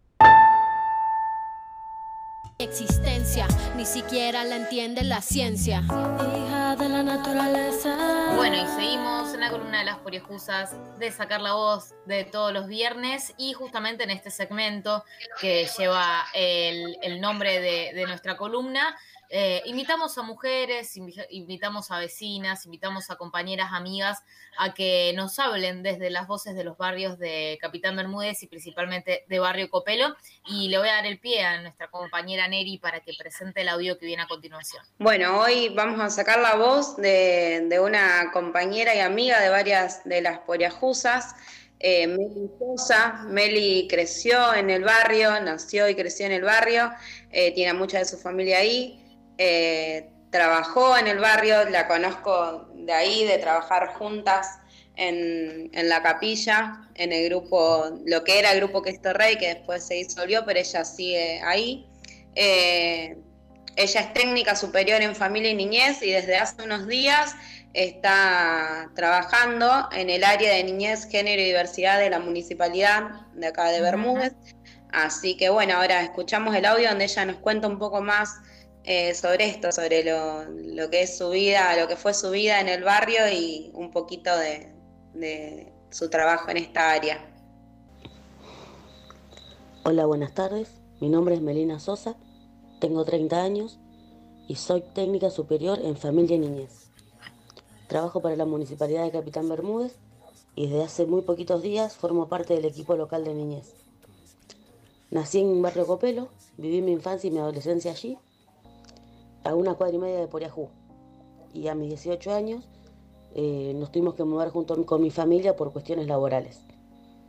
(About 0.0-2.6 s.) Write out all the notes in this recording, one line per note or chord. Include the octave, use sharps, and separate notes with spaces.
A5 A6